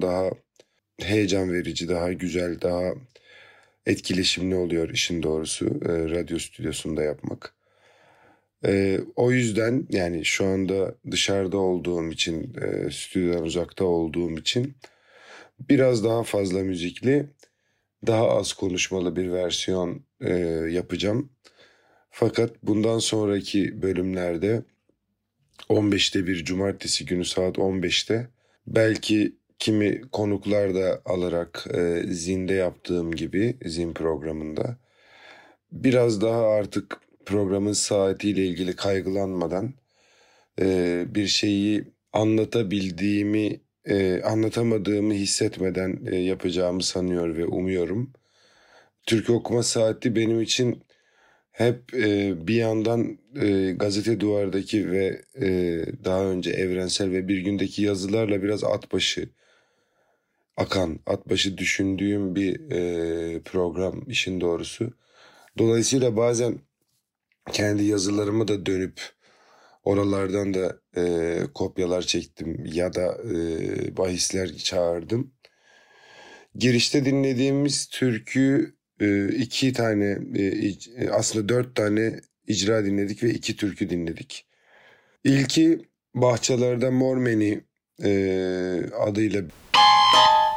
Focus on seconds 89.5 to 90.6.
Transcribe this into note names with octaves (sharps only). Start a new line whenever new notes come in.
D5 G#5 A5 B5 C6
D#5 G#5 A5